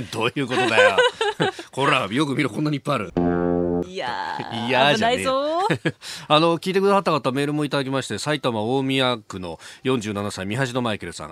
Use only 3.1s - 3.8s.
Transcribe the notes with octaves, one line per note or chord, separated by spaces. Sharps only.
F2